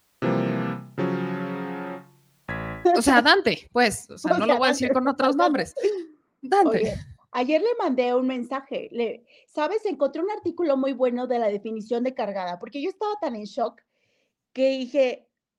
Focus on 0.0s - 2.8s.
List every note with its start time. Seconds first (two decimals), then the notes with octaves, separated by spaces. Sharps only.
0.22 C3 E3 F3 G3 A#3
0.98 C#3 F3 F#3 C#4
2.48 A1 G#6 B6